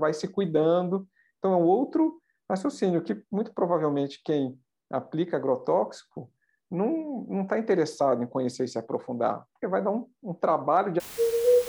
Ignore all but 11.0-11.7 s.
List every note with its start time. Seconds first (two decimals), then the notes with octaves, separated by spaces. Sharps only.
11.18 A#4
11.44 B4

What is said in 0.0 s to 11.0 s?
vai se cuidando. Então, é um outro raciocínio que, muito provavelmente, quem aplica agrotóxico não está interessado em conhecer e se aprofundar, porque vai dar um, um, trabalho de